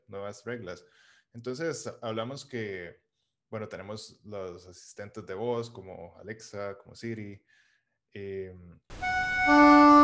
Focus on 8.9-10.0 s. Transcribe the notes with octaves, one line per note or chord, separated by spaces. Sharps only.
F#5
D4